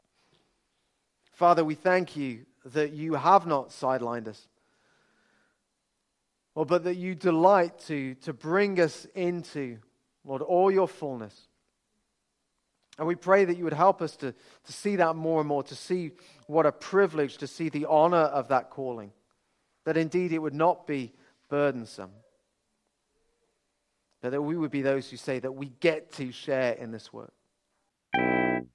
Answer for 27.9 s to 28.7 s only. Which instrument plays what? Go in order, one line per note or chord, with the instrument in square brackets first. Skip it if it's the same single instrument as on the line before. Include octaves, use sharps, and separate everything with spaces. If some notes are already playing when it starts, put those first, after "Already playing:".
[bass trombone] B1 [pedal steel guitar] E4 G5